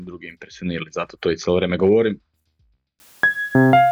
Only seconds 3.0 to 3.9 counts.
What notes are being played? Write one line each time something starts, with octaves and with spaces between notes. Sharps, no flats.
G#6
C3
F5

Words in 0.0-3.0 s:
drugim impresionirali, zato to i cijelo vrijeme govorim.